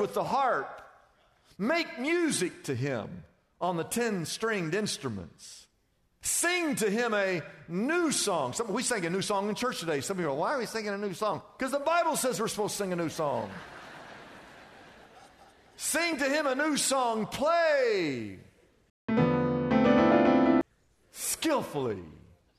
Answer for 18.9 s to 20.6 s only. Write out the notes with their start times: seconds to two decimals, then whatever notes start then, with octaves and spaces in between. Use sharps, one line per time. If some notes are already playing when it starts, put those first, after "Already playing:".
19.08 A3
19.17 E2 D3 F3 B3
19.71 A3 C4
19.84 B3 D4
19.98 C4 E4
20.11 D4 F4
20.25 C4 E4
20.46 E4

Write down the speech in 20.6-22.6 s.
skillfully